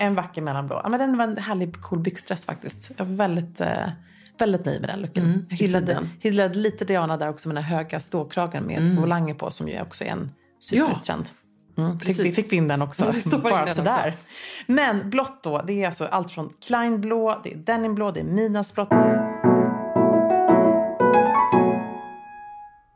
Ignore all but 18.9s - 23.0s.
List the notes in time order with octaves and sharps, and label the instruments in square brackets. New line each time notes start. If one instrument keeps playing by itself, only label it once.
[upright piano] B2 F#3 A3 E4
B2 F#3 A3
B2 F#3 A3 E4
E4
F#4
B2 F#3 A3 E4
E4
B2 F#3 A3 B4
G#5
A5
C#6
B5
B2 F#3 A3 G#5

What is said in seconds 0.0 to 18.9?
En vacker mellanblå. Ja, men den var en härlig, cool byxdress faktiskt. Jag var väldigt, eh, väldigt nöjd med den looken. Mm, hyllade, hyllade lite Diana där också med den höga ståkragen med volanger på som ju också är en supertrend. Mm, fick, vi fick vi in den också, Ja, in bara den sådär. Men blått då, det är alltså allt från Kleinblå, det är denimblå, det är midnattsblått,